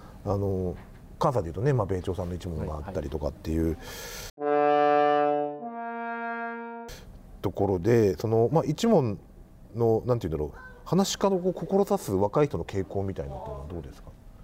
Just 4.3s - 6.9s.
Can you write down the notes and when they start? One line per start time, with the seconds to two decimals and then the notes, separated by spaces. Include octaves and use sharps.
4.40 D3
5.61 A#3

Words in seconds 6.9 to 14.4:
ところで、そのまあ、一門のなんていうんだろう話し家の志す若い人の傾向みたいなのはどうですか？